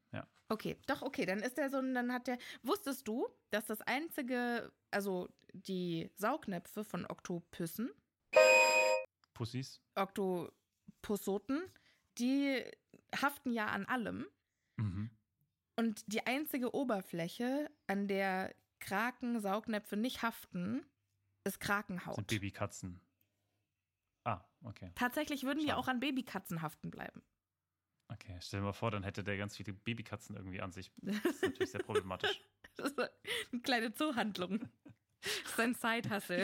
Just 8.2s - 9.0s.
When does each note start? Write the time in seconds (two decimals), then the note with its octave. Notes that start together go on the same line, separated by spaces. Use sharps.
8.36 C5 D#5 A#5 D#7